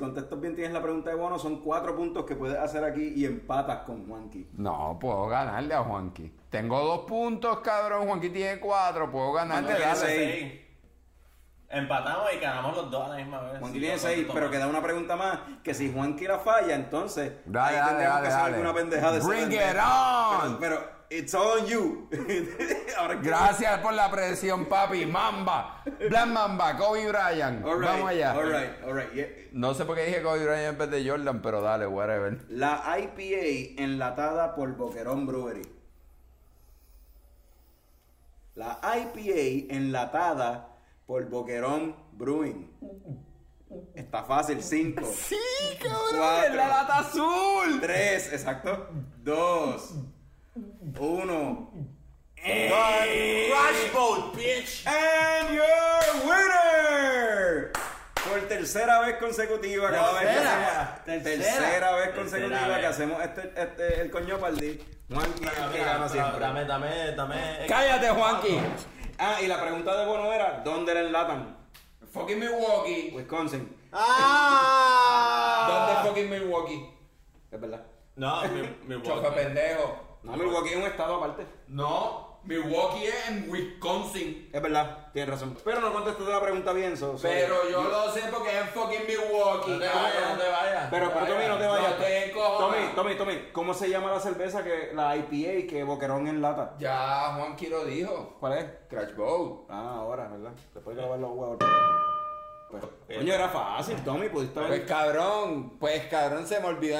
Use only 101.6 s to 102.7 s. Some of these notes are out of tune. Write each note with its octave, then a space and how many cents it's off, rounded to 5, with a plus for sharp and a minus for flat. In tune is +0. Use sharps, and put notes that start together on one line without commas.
D#5 -45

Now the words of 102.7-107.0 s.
pero. Coño, era fácil, Tommy, pudiste Pues cabrón, pues cabrón, se me olvidó